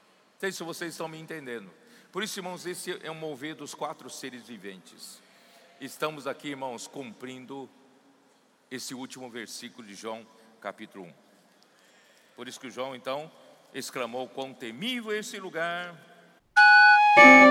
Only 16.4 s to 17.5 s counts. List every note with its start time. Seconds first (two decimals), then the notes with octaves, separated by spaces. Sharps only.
16.57 G#5 F#6
17.17 C4 D5 C#7